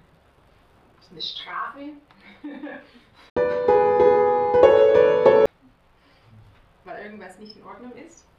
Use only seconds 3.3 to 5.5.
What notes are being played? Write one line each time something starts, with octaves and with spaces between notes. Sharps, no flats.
B4 D5
G#4 B4
G#4 B4
B4
A4 C#5
B4 D5
A4 C#5